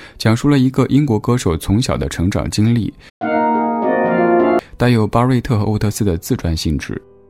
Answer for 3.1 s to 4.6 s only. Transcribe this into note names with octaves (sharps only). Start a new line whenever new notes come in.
A#3 D#4 F5 F#5
G#4
A#3 C4 F#4 D5 D#5
F3 D5 F5
F4
C#4 D4 F#4 G#4 E5 F5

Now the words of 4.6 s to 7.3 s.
带有巴瑞特和沃特斯的自传性质。